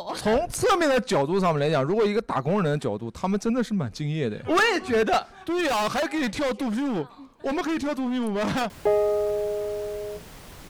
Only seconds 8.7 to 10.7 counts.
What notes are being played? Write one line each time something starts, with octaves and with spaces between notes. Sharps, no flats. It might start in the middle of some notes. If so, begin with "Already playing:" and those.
G#4 D#5